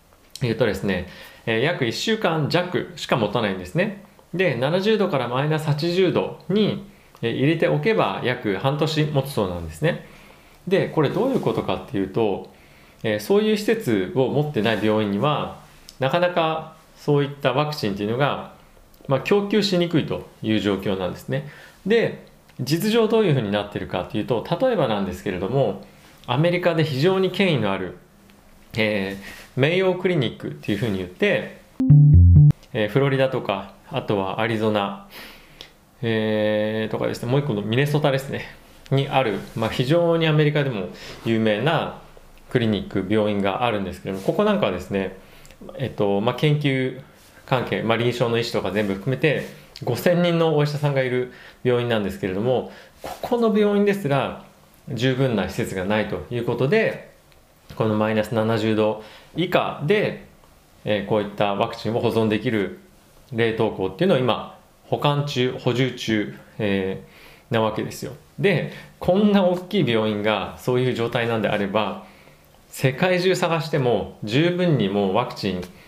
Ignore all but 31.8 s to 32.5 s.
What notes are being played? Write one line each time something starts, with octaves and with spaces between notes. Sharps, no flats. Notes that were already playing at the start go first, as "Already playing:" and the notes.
Already playing: C4
D3
F2
D3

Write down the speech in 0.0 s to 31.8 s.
言うとですね、えー、約1週間弱しか持たないんですね。で、70度からマイナス80度に 入れておけば約半年持つそうなんですねでこれどういうことかっていうと、えそういう施設を持ってない病院にはなかなかそういったワクチンっていうのが、まあ、供給しにくいという状況なんですね。で実情どういうふうになってるかというと例えばなんですけれどもアメリカで非常に権威のある、えー、メイヨークリニックっていうふうに言って、